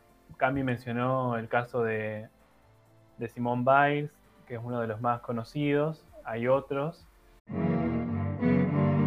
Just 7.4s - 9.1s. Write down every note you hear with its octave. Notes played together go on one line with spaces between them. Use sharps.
F#2 C#3 E3 A#3
E2 B2
G2 D3
F#2 C#3 E3 B3
G2 D3 A#3